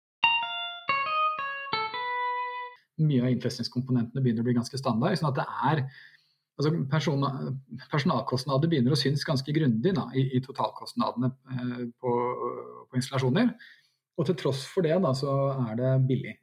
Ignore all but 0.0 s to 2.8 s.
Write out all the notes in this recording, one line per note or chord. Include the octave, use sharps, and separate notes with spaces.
A#5
F5
C#5
D#5
C#5
A4
B4